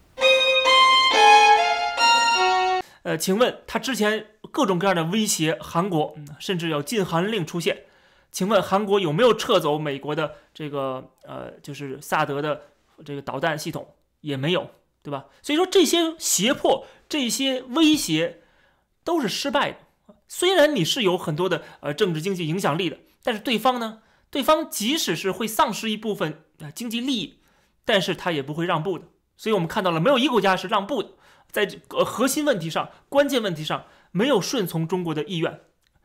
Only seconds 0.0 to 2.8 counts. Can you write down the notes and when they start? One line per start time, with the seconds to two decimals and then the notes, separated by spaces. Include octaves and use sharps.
0.19 C5 D#6
0.65 C6
1.11 A4 G#5
1.58 F5
1.98 A#5 F6
2.37 F#4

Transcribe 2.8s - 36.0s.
呃，请问他之前各种各样的威胁韩国，甚至有禁韩令出现，请问韩国有没有撤走美国的这个呃，就是萨德的这个导弹系统？也没有，对吧？所以说这些胁迫、这些威胁都是失败的。虽然你是有很多的呃政治经济影响力的，但是对方呢？对方即使是会丧失一部分呃经济利益，但是他也不会让步的。所以我们看到了，没有一个国家是让步的，在这个核心问题上、关键问题上没有顺从中国的意愿。